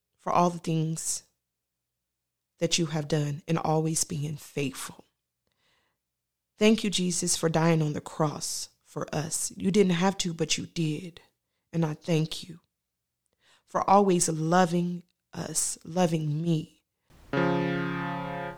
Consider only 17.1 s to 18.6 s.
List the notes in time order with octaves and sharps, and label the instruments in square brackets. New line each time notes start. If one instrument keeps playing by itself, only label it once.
[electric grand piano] C#3 F3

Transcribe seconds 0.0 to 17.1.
for all the things that you have done and always being faithful. Thank you, Jesus, for dying on the cross for us. You didn't have to, but you did. And I thank you for always loving us, loving me,